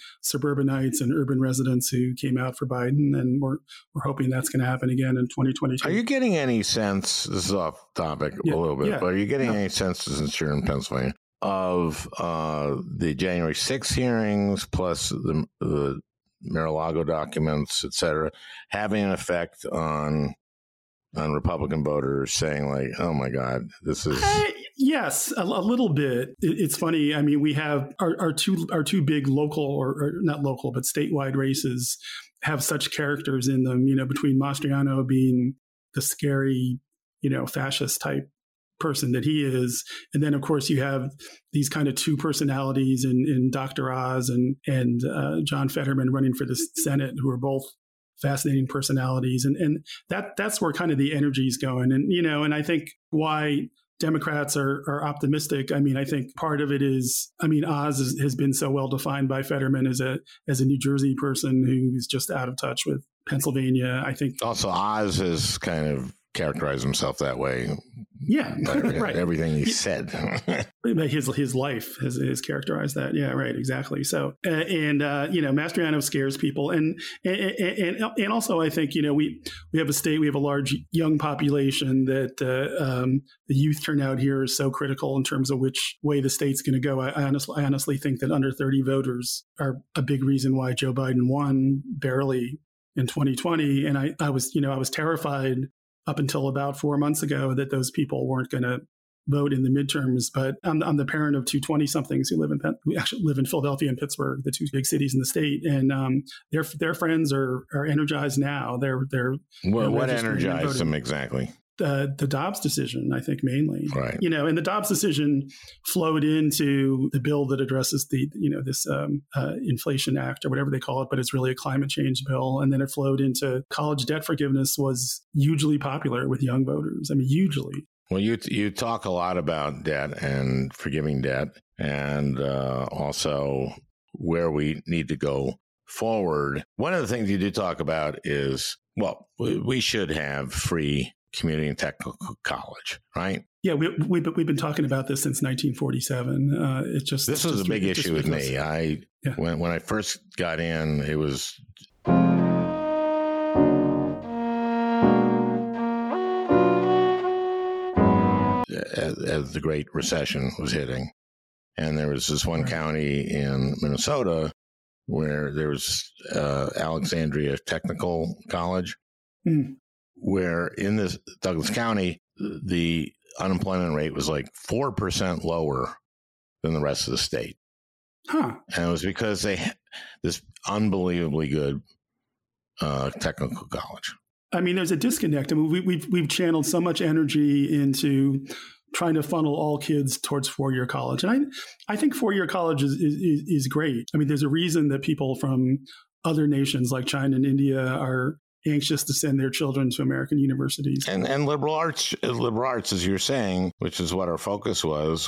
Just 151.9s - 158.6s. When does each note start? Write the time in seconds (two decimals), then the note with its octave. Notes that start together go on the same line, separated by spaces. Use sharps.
152.07 F1 F2 F3 G#3 F4
152.44 D#4
153.55 F#1 F#2 D3 F#3 D4
154.28 A#3
155.02 B2 G#3 D4 F#4
155.75 A#3
156.12 F#4
156.49 B2 F#3 B3 D4 F4
156.86 F#4
157.23 F#4
157.96 G#1 F#2 D#3 G#3 B3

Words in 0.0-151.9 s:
suburbanites and urban residents who came out for Biden, and we're we're hoping that's going to happen again in 2022. Are you getting any sense? This is off topic yeah, a little bit, yeah, but are you getting any sense since you're in Pennsylvania of uh, the January 6th hearings plus the, the Mar-a-Lago documents, et cetera, having an effect on on Republican voters saying like, "Oh my God, this is." Uh, yes, a, a, little bit. It, it's funny. I mean, we have our, our two our two big local or, or, not local but statewide races have such characters in them. You know, between Mastriano being the scary, you know, fascist type person that he is, and then of course you have these kind of two personalities in, in Dr. Oz and and uh, John Fetterman running for the Senate, who are both fascinating personalities. And, and that, that's where kind of the energy is going. And, you know, and I think why Democrats are, are optimistic. I mean, I think part of it is, I mean, Oz is, has been so well defined by Fetterman as a as a New Jersey person who's just out of touch with Pennsylvania. I think also Oz is kind of characterized himself that way yeah, right. Everything he said. his his life has, has characterized that. Yeah, right. Exactly. So, uh, and uh, you know, Mastriano scares people, and, and and and also, I think you know we we have a state, we have a large young population that uh, um, the youth turnout here is so critical in terms of which way the state's going to go. I, I honestly, I honestly think that under thirty voters are a big reason why Joe Biden won barely in 2020. And I, I was, you know, I was terrified up until about four months ago that those people weren't going to vote in the midterms. But I'm, I'm the parent of two 20 somethings who live in who actually live in Philadelphia and Pittsburgh, the two big cities in the state, and um, their their friends are are energized now. They're they're well, what energized them exactly? The the Dobbs decision, I think mainly. Right. You know, and the Dobbs decision flowed into the bill that addresses the you know this um, uh, Inflation Act or whatever they call it, but it's really a climate change bill. And then it flowed into college debt forgiveness was hugely popular with young voters. I mean, hugely. Well, you you talk a lot about debt and forgiving debt, and uh, also where we need to go forward. One of the things you do talk about is well, we should have free community and technical college, right? Yeah, we, we, we've been talking about this since 1947. Uh, it's just this was just, a big issue with me. I yeah. when when I first got in, it was